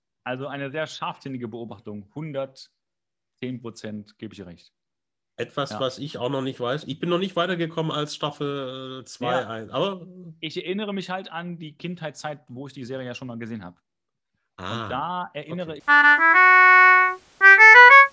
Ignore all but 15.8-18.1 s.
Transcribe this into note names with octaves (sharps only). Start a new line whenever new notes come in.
D4
D4
E4
F#4
G4
A4
B4
C#5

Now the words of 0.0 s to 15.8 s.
Also eine sehr scharfsinnige Beobachtung. 110 Prozent gebe ich recht. Etwas, ja. was ich auch noch nicht weiß. Ich bin noch nicht weitergekommen als Staffel 2. Ja, aber ich erinnere mich halt an die Kindheitszeit, wo ich die Serie ja schon mal gesehen habe. Ah, und da erinnere okay.